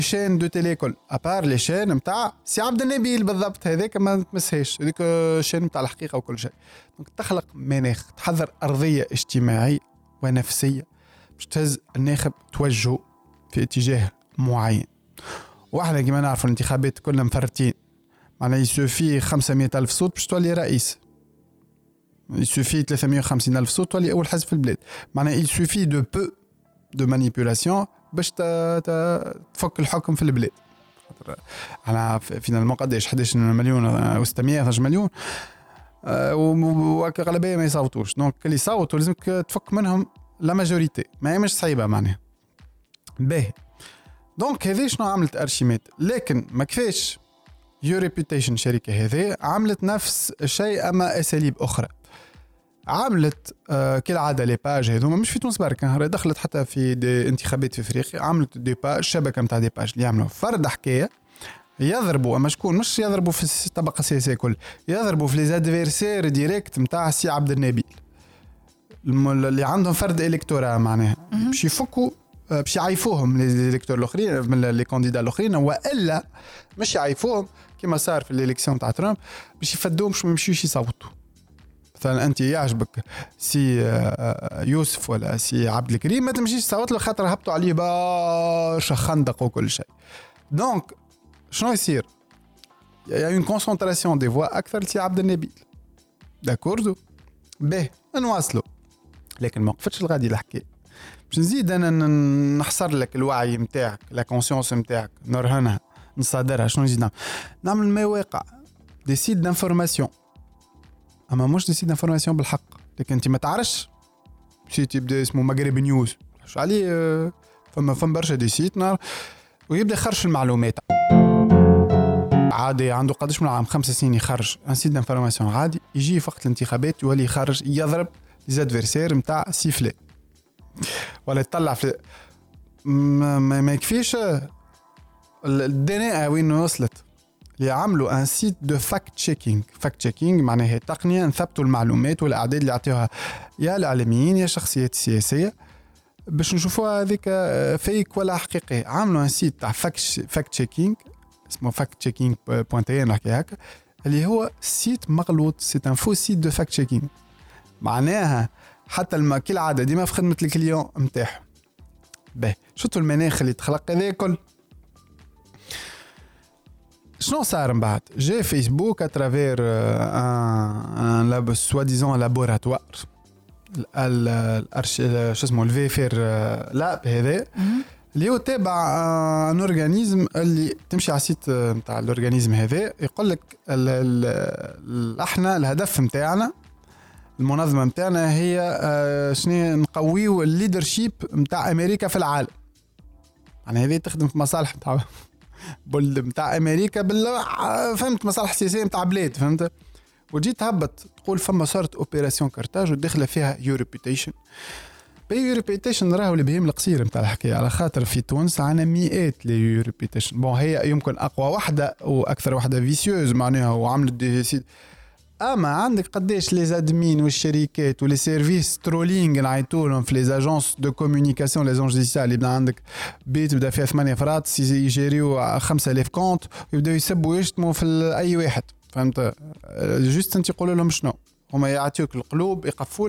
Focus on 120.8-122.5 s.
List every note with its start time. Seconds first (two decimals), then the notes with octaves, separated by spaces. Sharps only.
120.90 F5
121.10 D2 C3 F3 A3
121.50 F2 C#3 F#3
121.89 F2 C#3 F#3 E5
122.31 C#3 F#3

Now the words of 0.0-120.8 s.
chaînes de télé كل à part les chaînes نتاع سي عبد النبيل بالضبط. هذاك ما تمسهاش هذيك chaîne نتاع الحقيقة وكل شيء. donc تخلق مناخ تحضر أرضية اجتماعية ونفسية باش تهز الناخب توجهه في اتجاه معين. وأحنا كما نعرفوا الانتخابات كلها مفرتين معناها il suffit 500 ألف صوت باش تولي رئيس. il suffit 350 ألف صوت تولي أول حزب في البلاد معناها il suffit de peu de manipulation باش تفك الحكم في البلاد أنا finalement قداش 11 مليون و600 12 مليون وغالبيه ما يصوتوش donc اللي يصوتوا لازمك تفك منهم la majorité ما هي مش صعيبه معناها باهي donc هذه شنو عملت Archimède لكن ما كفاش UReputation شركة هذه عملت نفس الشيء أما أساليب أخرى. عملت آه كالعادة les pages هذوما مش في تونس برك دخلت حتى في des انتخابات في إفريقيا عملت des pages شبكة نتاع des pages اللي يعملوا فرد حكاية يضربوا أما شكون؟ مش يضربوا في الطبقه السياسيه كل يضربوا في les adversaires directs نتاع سي عبد النبيل اللي عندهم فرد électorat معناها. باش يفكوا باش يعيفوهم les الأخرين من les candidats الأخرين وإلا مش يعيفوهم. كما صار في ال élection تاع ترامب باش يفدوهم باش ما يمشيوش يصوتوا مثلا أنت يعجبك سي يوسف ولا سي عبد الكريم ما تمشيش تصوت له خاطر هبطوا عليه برشا خندق وكل شيء. donc شنو يصير؟ y a une concentration des voix أكثر لسي عبد النبيل d'accord باهي نواصلوا لكن ما وقفتش الغادي الحكاية باش نزيد أنا نحصر لك الوعي نتاعك la conscience نتاعك نرهنها. نصادرها شنو نزيد نعمل؟ نعمل ما واقع. des sites d'information أما مش des sites d'information بالحق. لكن أنت ما تعرفش. site يبدا اسمه مغرب نيوز شو عليه؟ آه، فما فما برشا des sites نار ويبدأ يخرج المعلومات.